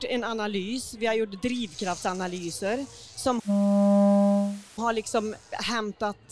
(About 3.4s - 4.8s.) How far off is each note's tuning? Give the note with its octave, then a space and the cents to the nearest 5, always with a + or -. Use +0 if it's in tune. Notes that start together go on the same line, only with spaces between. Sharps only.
G3 +45